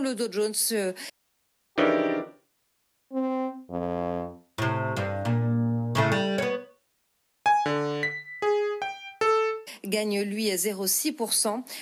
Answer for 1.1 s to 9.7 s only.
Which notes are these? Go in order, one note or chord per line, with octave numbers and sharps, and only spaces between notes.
C#3 E3 F3 D4 D#4 G4 A#4 D5
C4
F2
A2 C3
G2
A#2
A2 C#3 A3
G3
B3 C#5
G#5
D3
B6
G#4
G5
A4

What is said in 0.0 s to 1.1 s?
Le Dow Jones